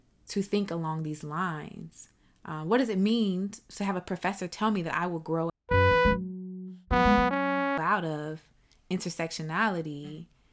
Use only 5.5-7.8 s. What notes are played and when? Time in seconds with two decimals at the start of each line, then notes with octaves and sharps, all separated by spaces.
5.70 F#2 B4
5.91 E3
6.05 G#3
6.10 F#3
6.90 F#3 B3
7.05 G#3
7.18 F#3
7.31 C#4